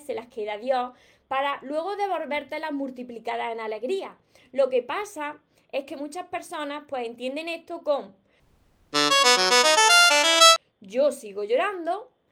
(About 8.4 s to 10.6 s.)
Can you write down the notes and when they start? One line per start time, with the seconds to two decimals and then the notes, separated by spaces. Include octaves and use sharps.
8.94 D3
9.10 C#5
9.24 B3
9.37 F#3
9.51 B3
9.64 D#4
9.77 A4
9.89 F5
10.10 D4
10.24 E4
10.40 E5